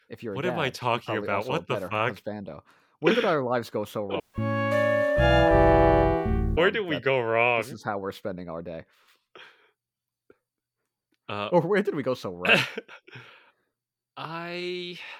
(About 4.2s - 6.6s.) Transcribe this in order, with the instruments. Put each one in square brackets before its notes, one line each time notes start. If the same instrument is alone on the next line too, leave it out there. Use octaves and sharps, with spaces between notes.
[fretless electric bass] A2 [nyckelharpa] C#4 C#5
[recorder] D5
[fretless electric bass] B1 [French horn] E3 [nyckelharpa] F5 G#5
[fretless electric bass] F#1 B1 [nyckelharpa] F#4 G4
[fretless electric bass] D1 A1 A2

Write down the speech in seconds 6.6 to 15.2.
Where did we go wrong? This is how we're spending our day. Uh, Or where did we go so wrong? I